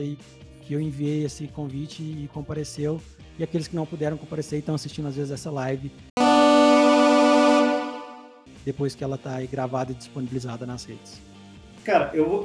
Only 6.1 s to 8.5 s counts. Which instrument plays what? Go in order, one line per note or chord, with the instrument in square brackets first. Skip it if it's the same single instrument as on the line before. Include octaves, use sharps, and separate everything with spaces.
[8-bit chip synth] B3 D4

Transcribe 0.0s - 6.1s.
aí que eu enviei esse convite e compareceu. E aqueles que não puderam comparecer e estão assistindo às vezes essa live